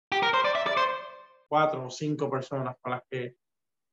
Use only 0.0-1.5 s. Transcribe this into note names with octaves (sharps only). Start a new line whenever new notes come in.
G4
A#4
C5
D5
E5
D5
C5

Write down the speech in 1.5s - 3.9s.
cuatro o cinco personas con las que